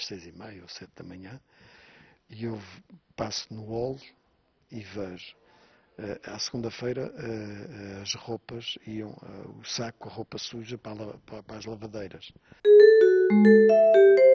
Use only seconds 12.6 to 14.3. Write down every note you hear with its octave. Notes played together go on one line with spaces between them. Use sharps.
G#4
A4
F#4
G#3
A4
E5
G4
C5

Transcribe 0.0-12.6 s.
seis e meia ou sete da manhã, e eu passo no hall e vejo. Uh, à segunda-feira uh, as roupas iam, o saco com a roupa suja para, para, para as lavadeiras